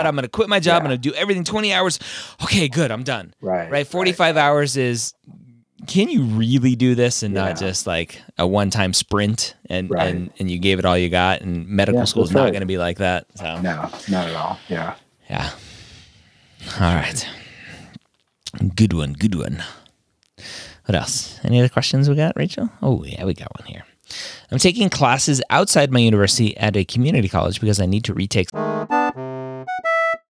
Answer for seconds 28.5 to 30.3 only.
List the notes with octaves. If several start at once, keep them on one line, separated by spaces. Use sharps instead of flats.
D#3 G#3 A3
B3 D4 A5
C3
F#5
E5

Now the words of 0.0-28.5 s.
Yeah. I'm gonna quit my job. I'm gonna do everything 20 hours. Okay, good. I'm done. Right. Right. 45 hours is. Can you really do this and Yeah. not just like a one-time sprint and Right. and and you gave it all you got? And medical Yeah, school is not right. going to be like that. So No, not at all. Yeah. yeah. All right. Good one. Good one. What else? Any other questions we got, Rachel? Oh, yeah, we got one here. I'm taking classes outside my university at a community college because I need to retake